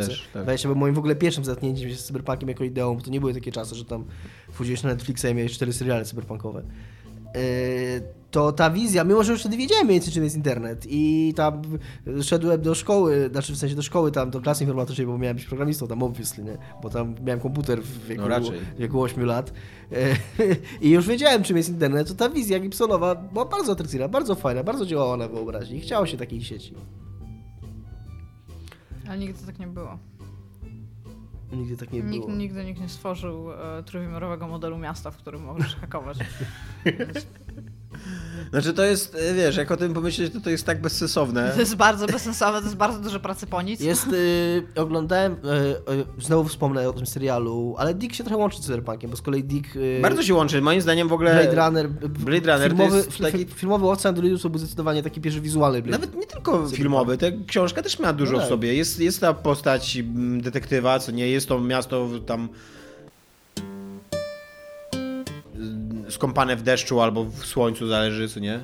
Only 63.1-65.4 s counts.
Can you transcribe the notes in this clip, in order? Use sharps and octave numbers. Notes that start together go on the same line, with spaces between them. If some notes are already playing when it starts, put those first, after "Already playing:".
G2
D5
C4
D3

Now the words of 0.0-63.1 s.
Ja też, tak. 20 był moim w ogóle pierwszym zetknięciem się z Cyberpunkiem jako ideą, bo to nie były takie czasy, że tam wchodziłeś na Netflixa i miałeś cztery seriale cyberpunkowe. To ta wizja, mimo że już wtedy wiedziałem mniej więcej czym jest internet i tam szedłem do szkoły, znaczy w sensie do szkoły tam, do klasy informatycznej, bo miałem być programistą tam obviously, nie? Bo tam miałem komputer w wieku, No raczej. w wieku 8 lat Yy, i już wiedziałem czym jest internet, to ta wizja Gibsonowa była bardzo atrakcyjna, bardzo fajna, bardzo działała na wyobraźni i chciało się takiej sieci. Ale nigdy tak nie było. Nigdy tak nie Nikt, było. nigdy nikt nie stworzył e, trójwymiarowego modelu miasta, w którym możesz hakować. Więc Znaczy to jest, e, wiesz, jak o tym pomyśleć, to to jest tak bezsensowne. To jest bardzo bezsensowne, to jest bardzo dużo pracy po nic. Jest, y, oglądałem, y, y, znowu wspomnę o tym serialu, ale Dick się trochę łączy z Cyberpunkiem, bo z kolei Dick... Y, Bardzo się łączy, moim zdaniem w ogóle... Blade Runner, y, Blade Runner to filmowy, jest fi- taki- fi- filmowy Ocean Androidu to był zdecydowanie taki pierwszy wizualny Blade. Nawet nie tylko filmowy, ta książka też ma dużo No w tak. sobie. Jest, jest ta postać mm, detektywa, co nie, jest to miasto tam